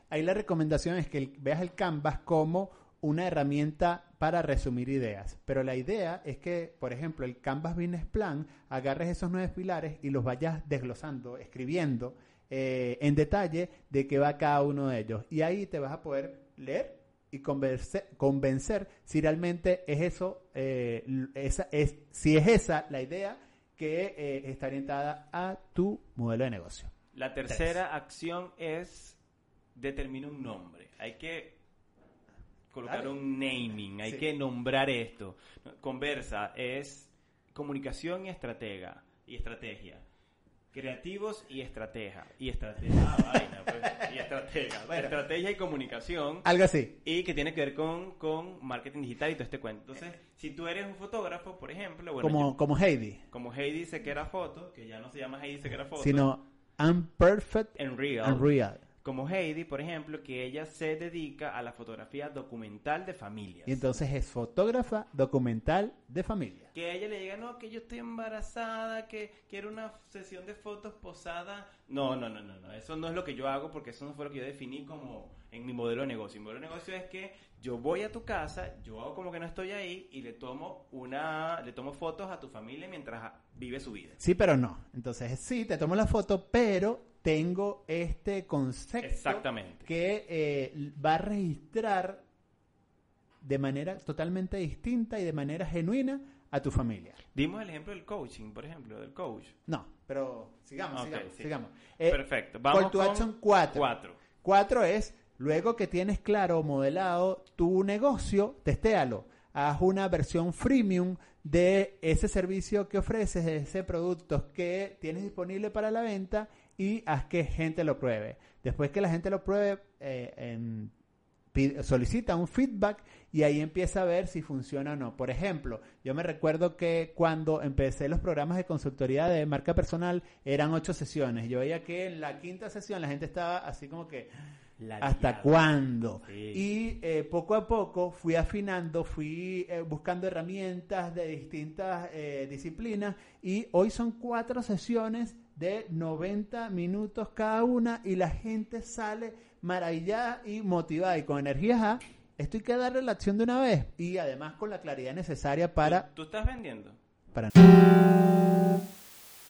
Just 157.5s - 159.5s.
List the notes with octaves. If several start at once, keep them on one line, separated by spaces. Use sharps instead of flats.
F3 G3 G#3 F#4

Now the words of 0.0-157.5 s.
Ahí la recomendación es que veas el Canvas como una herramienta para resumir ideas. Pero la idea es que, por ejemplo, el Canvas Business Plan, agarres esos nueve pilares y los vayas desglosando, escribiendo eh, en detalle de qué va cada uno de ellos. Y ahí te vas a poder leer y convencer, convencer si realmente es eso, eh, esa, es, si es esa la idea que eh, está orientada a tu modelo de negocio. La tercera acción es determina un nombre. Hay que colocar un naming, hay que nombrar esto. Conversa es comunicación y estratega y estrategia. Creativos y estratega. Y estratega. Ah, vaina, pues. Y estratega. Estrategia y comunicación. Algo así. Y que tiene que ver con, con marketing digital y todo este cuento. Entonces, si tú eres un fotógrafo, por ejemplo. Bueno, como, como Heidi. Como Heidi se queda foto, que ya no se llama Heidi se queda foto. Sino and Real. And real como Heidi, por ejemplo, que ella se dedica a la fotografía documental de familias. Y entonces es fotógrafa documental de familias. Que a ella le diga, no, que yo estoy embarazada, que quiero una sesión de fotos posada. No, no, no, no, no, eso no es lo que yo hago porque eso no fue lo que yo definí como en mi modelo de negocio. Mi modelo de negocio es que yo voy a tu casa, yo hago como que no estoy ahí y le tomo una, le tomo fotos a tu familia mientras vive su vida. Sí, pero no. Entonces, sí, te tomo la foto, pero tengo este concepto Exactamente. que eh, va a registrar de manera totalmente distinta y de manera genuina a tu familia. Dimos el ejemplo del coaching, por ejemplo, del coach. No, pero sigamos, sigamos, sigamos. Eh, Perfecto. Vamos call to action 4. 4 es, luego que tienes claro, modelado tu negocio, testéalo. Haz una versión freemium de ese servicio que ofreces, de ese producto que tienes disponible para la venta y haz que gente lo pruebe. Después que la gente lo pruebe, eh, solicita un feedback y ahí empieza a ver si funciona o no. Por ejemplo, yo me recuerdo que cuando empecé los programas de consultoría de marca personal eran ocho sesiones. Yo veía que en la quinta sesión la gente estaba así como que... ¿Hasta cuándo? Y eh, poco a poco fui afinando, fui eh, buscando herramientas de distintas disciplinas y hoy son cuatro sesiones de 90 minutos cada una y la gente sale maravillada y motivada y con energías a esto hay que darle la acción de una vez y además con la claridad necesaria para ¿Tú estás vendiendo? para